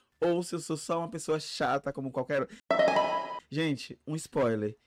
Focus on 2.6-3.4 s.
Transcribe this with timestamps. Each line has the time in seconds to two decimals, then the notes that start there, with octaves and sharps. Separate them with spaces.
2.70 E5
2.79 D#5
2.88 G#5
2.96 B5